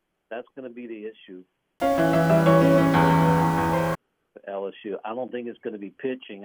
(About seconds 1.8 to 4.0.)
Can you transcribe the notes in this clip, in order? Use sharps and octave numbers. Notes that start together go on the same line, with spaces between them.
C#4 F5
E3 E5
E3 E5
G3 E5
E3 C#5
C#4
C#4
E2
E2
E2
E2
E2
C5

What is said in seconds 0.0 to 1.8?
that's going to be the issue